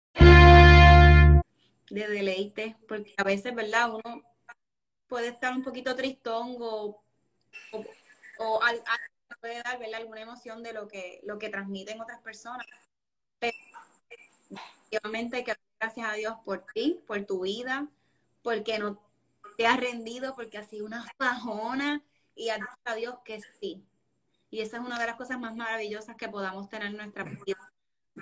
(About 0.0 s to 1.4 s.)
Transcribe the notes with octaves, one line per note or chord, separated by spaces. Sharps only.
D2 F4